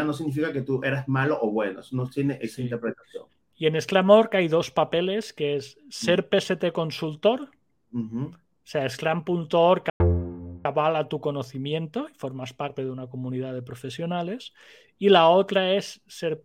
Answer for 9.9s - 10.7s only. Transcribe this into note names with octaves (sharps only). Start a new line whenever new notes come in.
F2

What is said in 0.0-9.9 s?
no significa que tú eras malo o bueno, no tiene esa interpretación. Y en Scrum.org hay dos papeles, que es ser PST consultor, o sea, Scrum.org